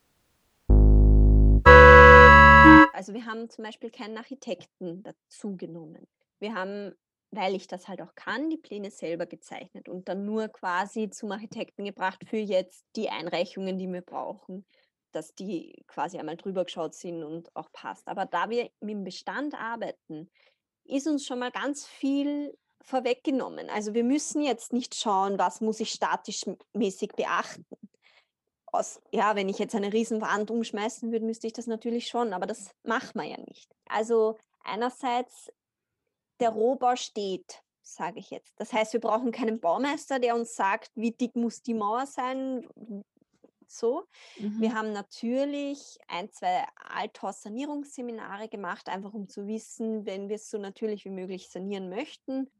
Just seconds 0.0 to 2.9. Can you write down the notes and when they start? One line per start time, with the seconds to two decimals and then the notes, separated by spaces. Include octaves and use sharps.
0.69 G#1
1.66 D2 B4 C#5 B5 E6
2.64 D#4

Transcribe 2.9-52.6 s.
Also, wir haben zum Beispiel keinen Architekten dazu genommen. Wir haben, weil ich das halt auch kann, die Pläne selber gezeichnet und dann nur quasi zum Architekten gebracht für jetzt die Einreichungen, die wir brauchen dass die quasi einmal drüber geschaut sind und auch passt. Aber da wir mit dem Bestand arbeiten, ist uns schon mal ganz viel vorweggenommen. Also wir müssen jetzt nicht schauen, was muss ich statisch mäßig beachten. Aus, ja, wenn ich jetzt eine Riesenwand umschmeißen würde, müsste ich das natürlich schon, aber das macht man ja nicht. Also einerseits der Rohbau steht, sage ich jetzt. Das heißt, wir brauchen keinen Baumeister, der uns sagt, wie dick muss die Mauer sein, so. Mhm. Wir haben natürlich ein, zwei Althaus-Sanierungsseminare gemacht, einfach um zu wissen, wenn wir es so natürlich wie möglich sanieren möchten,